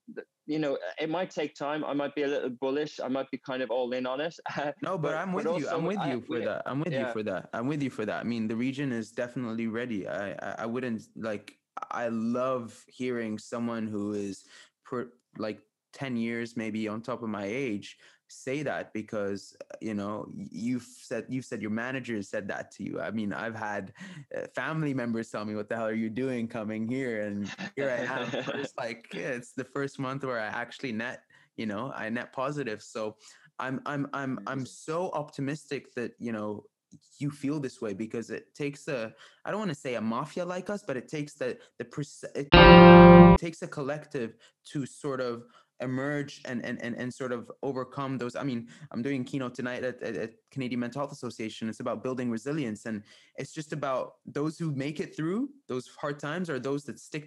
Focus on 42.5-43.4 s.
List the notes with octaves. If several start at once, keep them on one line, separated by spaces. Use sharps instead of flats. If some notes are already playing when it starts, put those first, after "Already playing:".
G#1 F3 G3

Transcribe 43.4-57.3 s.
takes a collective to sort of emerge and and and, and sort of overcome those i mean i'm doing keynote tonight at, at, at, canadian mental health association. It's about building resilience and it's just about those who make it through those hard times are those that stick